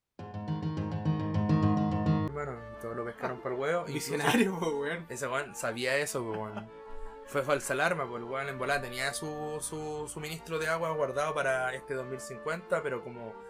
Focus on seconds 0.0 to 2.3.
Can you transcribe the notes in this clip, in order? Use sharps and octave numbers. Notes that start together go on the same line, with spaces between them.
G#2
G#2
D#3
D#3
G#2
G#2
D#3
G#2
G#2
D#3
G#2
D#3
G#2
D#3